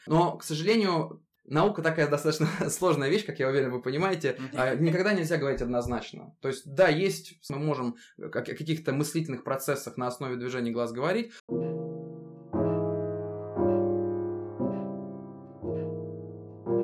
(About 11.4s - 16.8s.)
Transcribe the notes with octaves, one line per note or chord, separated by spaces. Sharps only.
C#3 E3 A#3
G#2 E3 G#3 E4
G#2 G3 C#4 F4
C#3 G3 C4 E4
G#2 E3 A#3 E4
A#2 G3 A#3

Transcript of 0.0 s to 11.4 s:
Но, к сожалению, Наука такая достаточно сложная вещь, как я уверен, вы понимаете. А, никогда нельзя говорить однозначно. То есть, да, есть, мы можем о каких-то мыслительных процессах на основе движения глаз говорить,